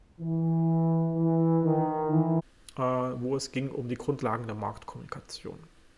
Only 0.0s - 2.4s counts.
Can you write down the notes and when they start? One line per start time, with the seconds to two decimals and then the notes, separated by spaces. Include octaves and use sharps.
0.19 E3
1.15 E3
1.63 D#3
2.11 E3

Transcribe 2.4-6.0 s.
äh, wo es ging um die Grundlagen der Marktkommunikation.